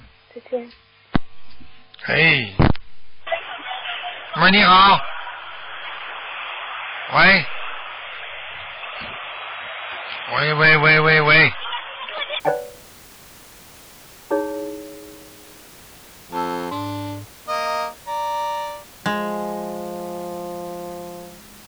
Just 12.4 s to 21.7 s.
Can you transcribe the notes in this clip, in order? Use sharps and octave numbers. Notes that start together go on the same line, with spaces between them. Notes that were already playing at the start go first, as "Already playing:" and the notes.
B4 C#5 D5 F#5 G5 A5
D#4 E4 G#4 C#5
F2 A5 E6
G#2 D4
A#3 D#5
D5 A#5
F3 G#3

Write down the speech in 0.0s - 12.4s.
再见。哎，喂，你好，喂，喂喂喂喂喂，